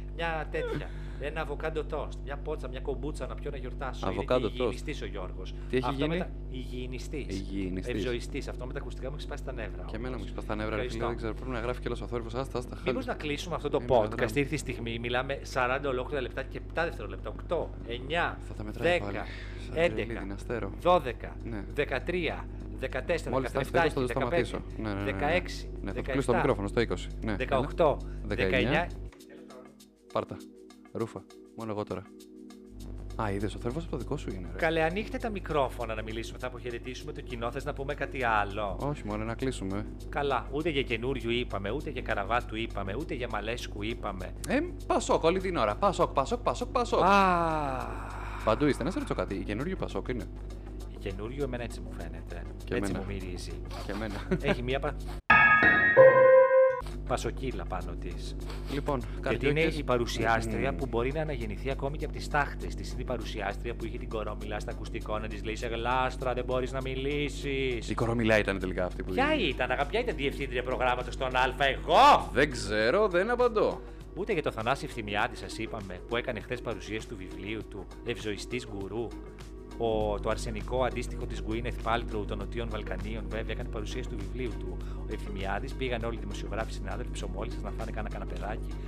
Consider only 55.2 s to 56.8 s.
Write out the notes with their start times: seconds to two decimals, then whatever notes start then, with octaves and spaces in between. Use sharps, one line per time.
55.30 D#6 G#6 A6 C#7 D#7 E7
55.63 G#6 A#6
55.97 B4 C5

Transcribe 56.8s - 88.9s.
πασοκύλα πάνω της. λοιπόν, Γιατί είναι καρδιόκες. η παρουσιάστρια Μμμ. που μπορεί να αναγεννηθεί ακόμη και από τις τάχτες της. Είναι η παρουσιάστρια που είχε την κορόμιλα στα ακουστικό να της λέει σε γλάστρα, δεν μπορείς να μιλήσεις. Η κορομιλά ήταν τελικά αυτή που. Ποια ήταν, αγα, ποια ήταν διευθύντρια προγράμματος στον Α, εγώ! Δεν ξέρω, δεν απαντώ. Ούτε για το Θανάση Ευθυμιάδη σας είπαμε που έκανε χθες παρουσίαση του βιβλίου του Ευζοιστή Γκουρού. Ο, το αρσενικό αντίστοιχο της Γκουίνεθ Πάλτρου των Νοτιών Βαλκανίων, βέβαια, έκανε παρουσίαση του βιβλίου του. Ο Ευθυμιάδη πήγαν όλοι οι δημοσιογράφοι συνάδελφοι, ψωμόλισε να φάνε κάνα καναπεδάκι.